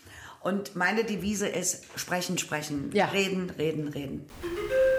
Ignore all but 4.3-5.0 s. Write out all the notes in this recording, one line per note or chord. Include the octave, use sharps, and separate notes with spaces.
F4
G#4
C5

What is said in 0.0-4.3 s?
Und meine Devise ist sprechen, sprechen, Ja. reden, reden, reden.